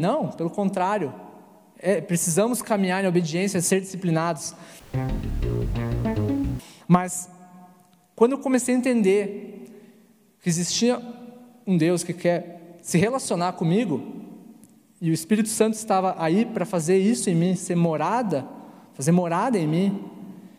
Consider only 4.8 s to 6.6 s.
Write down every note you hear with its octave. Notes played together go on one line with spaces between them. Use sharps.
C3
E1
D1
A#1
F#1
A#2
A#1
A3
G#2
C#4
B1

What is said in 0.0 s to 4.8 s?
Não, pelo contrário. É, precisamos caminhar em obediência, ser disciplinados.